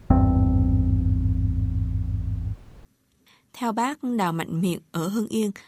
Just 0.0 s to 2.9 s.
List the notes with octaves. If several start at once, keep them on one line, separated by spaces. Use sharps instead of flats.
G#1 E2 G2 C4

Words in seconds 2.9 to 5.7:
Theo bác Đào Mạnh Miệng ở Hưng Yên